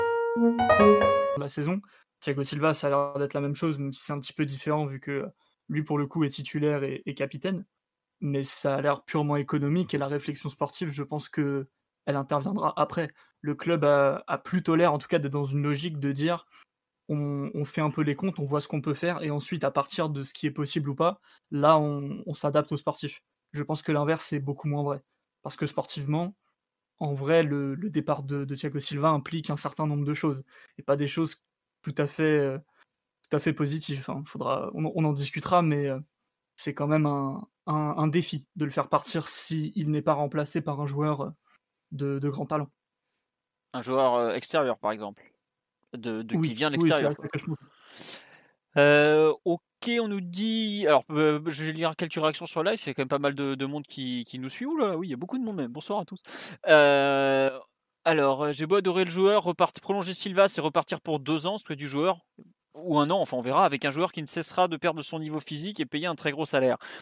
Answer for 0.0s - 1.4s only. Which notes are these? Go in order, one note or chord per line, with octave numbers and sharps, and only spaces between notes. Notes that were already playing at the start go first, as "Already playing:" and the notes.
Already playing: A#4
A#3
F#5
D#5
G#3 C#5
C#5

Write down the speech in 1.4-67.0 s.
de la saison. Thiago Silva, ça a l'air d'être la même chose, même si c'est un petit peu différent vu que lui, pour le coup, est titulaire et, capitaine. Mais ça a l'air purement économique et la réflexion sportive, je pense que elle interviendra après. Le club a, plutôt l'air, en tout cas, dans une logique de dire on, fait un peu les comptes, on voit ce qu'on peut faire, et ensuite, à partir de ce qui est possible ou pas, là, on, s'adapte aux sportifs. Je pense que l'inverse est beaucoup moins vrai. Parce que sportivement, en vrai, le, départ de, Thiago Silva implique un certain nombre de choses, et pas des choses tout à fait, euh, tout à fait positives. Hein. Faudra, on, en discutera, mais euh, c'est quand même un, défi de le faire partir s'il n'est pas remplacé par un joueur de, grand talent. Un joueur euh, extérieur, par exemple, de, qui vient de l'extérieur. Euh, ok, on nous dit. Alors, euh, je vais lire quelques réactions sur live. A quand même pas mal de, monde qui, nous suit. là, oui, il y a beaucoup de monde même. Bonsoir à tous. alors, j'ai beau adorer le joueur, repartir, prolonger Silva, c'est repartir pour deux ans, ce du joueur ou un an, enfin on verra, avec un joueur qui ne cessera de perdre son niveau physique et payer un très gros salaire.